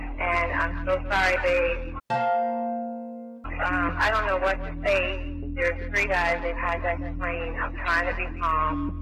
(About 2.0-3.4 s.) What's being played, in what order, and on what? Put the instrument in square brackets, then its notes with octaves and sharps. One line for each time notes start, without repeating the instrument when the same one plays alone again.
[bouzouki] A#3 C5 F5 A5